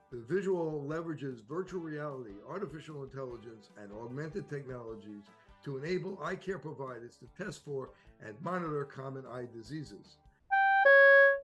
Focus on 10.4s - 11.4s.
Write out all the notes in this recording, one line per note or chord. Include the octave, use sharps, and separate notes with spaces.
G5
C#5